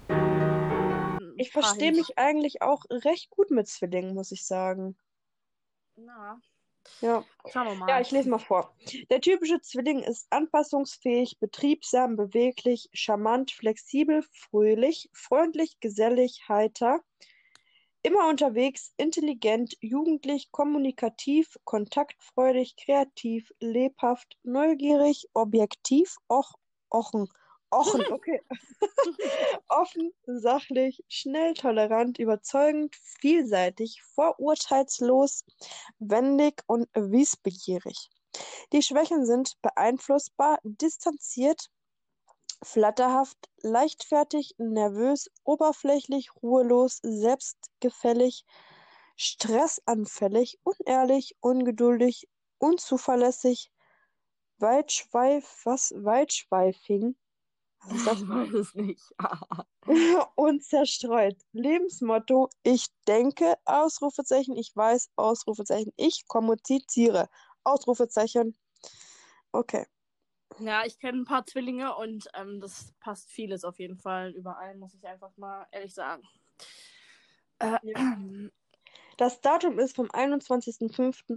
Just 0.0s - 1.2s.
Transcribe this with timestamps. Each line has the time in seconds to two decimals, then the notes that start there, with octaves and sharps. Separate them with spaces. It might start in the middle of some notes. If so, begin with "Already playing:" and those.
0.09 D#2 D#3 F#3 D#5
0.40 D#5
0.70 D#2 D#3 F#3 A4
0.90 F#4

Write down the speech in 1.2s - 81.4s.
ich verstehe mich eigentlich auch recht gut mit Zwillingen, muss ich sagen. Na, Ja. schauen wir Ja, mal. ich lese mal vor. Der typische Zwilling ist anpassungsfähig, betriebsam, beweglich, charmant, flexibel, fröhlich, freundlich, gesellig, heiter, immer unterwegs, intelligent, jugendlich, kommunikativ, kontaktfreudig, kreativ, lebhaft, neugierig, objektiv, och, ochen, ochen, okay, offen, sachlich, schnell, tolerant, überzeugend, vielseitig, vorurteilslos, wendig und wissbegierig. Die Schwächen sind beeinflussbar, distanziert, flatterhaft, leichtfertig, nervös, oberflächlich, ruhelos, selbstgefällig, stressanfällig, unehrlich, ungeduldig, unzuverlässig, weitschweif, was, ist das? Ich weiß es nicht. und zerstreut. Lebensmotto, ich denke, Ausrufezeichen, ich weiß, Ausrufezeichen, ich kommuniziere, Ausrufezeichen. Okay. Ja, ich kenne ein paar Zwillinge und ähm, das passt vieles auf jeden Fall überein, muss ich einfach mal ehrlich sagen. Äh, Ja. Das Datum ist vom 21.05.